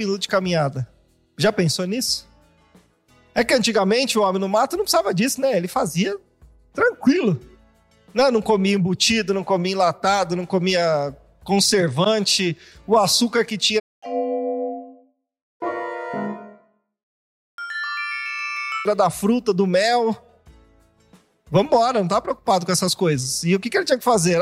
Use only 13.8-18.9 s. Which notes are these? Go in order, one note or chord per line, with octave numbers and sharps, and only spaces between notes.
C4 B4 D5 F5 G5
F4 A#4 B4 D5 D#5 B5 C#6
G#3 E5
F6
A6
D6
D7
C#7
E7
D7
C#7
E6